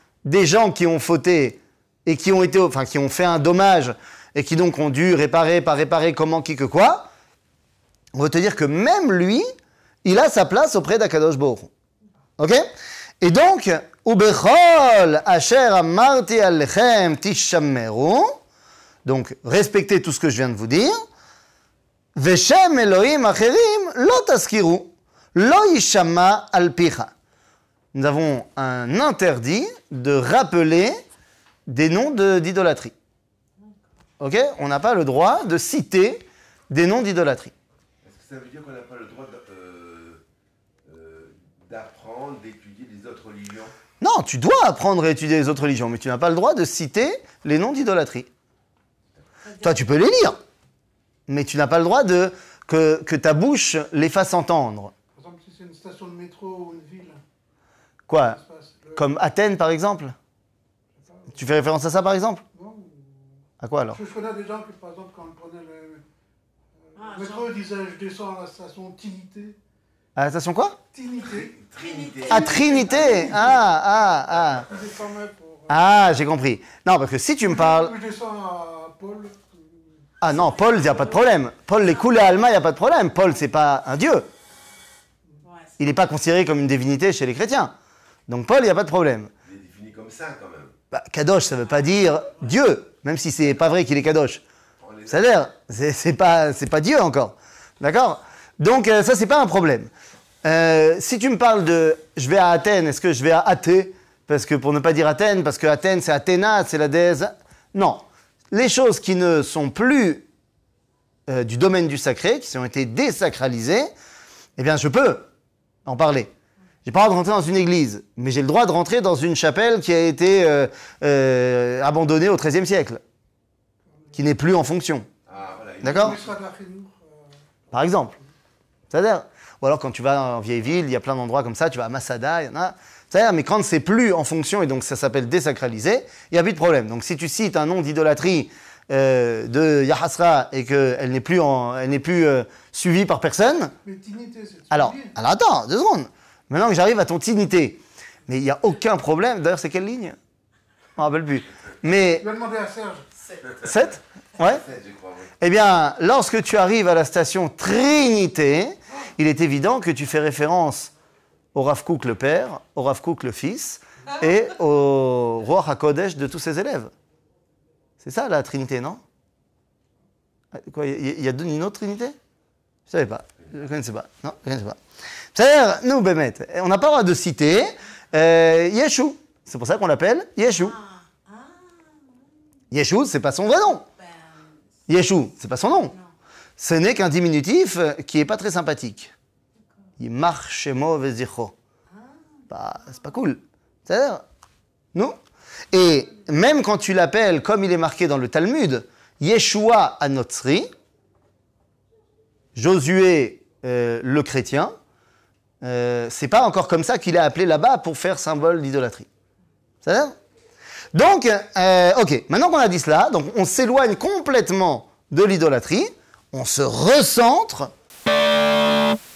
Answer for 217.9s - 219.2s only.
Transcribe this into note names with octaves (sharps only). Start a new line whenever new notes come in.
A3 D5